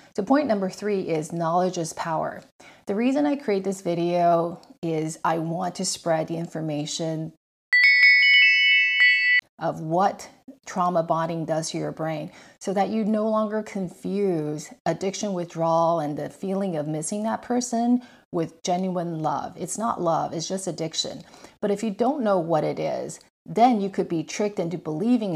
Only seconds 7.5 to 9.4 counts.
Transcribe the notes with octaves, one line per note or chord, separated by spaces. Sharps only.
B6
C#7
C#7
F#7
F#7
E7
C#7
B6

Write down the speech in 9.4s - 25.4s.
of what trauma bonding does to your brain so that you no longer confuse addiction withdrawal and the feeling of missing that person with genuine love. It's not love, it's just addiction. But if you don't know what it is, then you could be tricked into believing